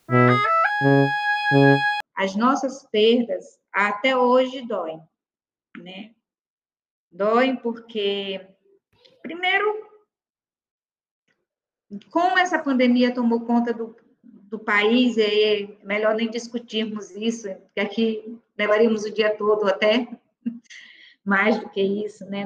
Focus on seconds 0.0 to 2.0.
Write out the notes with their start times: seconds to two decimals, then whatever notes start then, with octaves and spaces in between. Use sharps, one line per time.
0.11 B2 E4
0.29 G#4
0.46 E5
0.64 G#5
0.82 C#3
1.52 C#3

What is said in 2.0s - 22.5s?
as nossas perdas até hoje doem, né? Doem porque, primeiro, como essa pandemia tomou conta do, do país, é melhor nem discutirmos isso, porque aqui levaríamos o dia todo até mais do que isso, né?